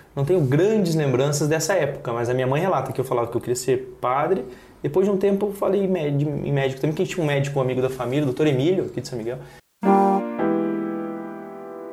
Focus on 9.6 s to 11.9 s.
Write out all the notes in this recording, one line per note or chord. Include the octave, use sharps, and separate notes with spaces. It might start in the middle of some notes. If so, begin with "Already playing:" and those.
G3 A#3 D4 F4
E3 G#3 B3 E4 G4